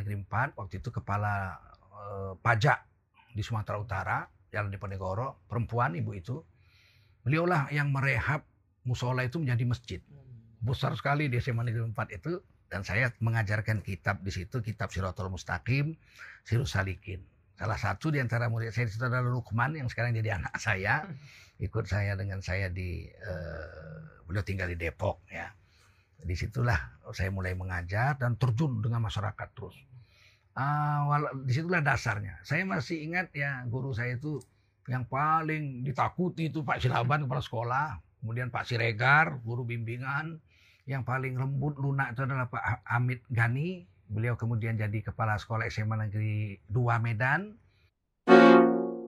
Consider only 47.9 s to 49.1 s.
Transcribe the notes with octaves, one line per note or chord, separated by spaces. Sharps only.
F3 A#3 C#4 F#4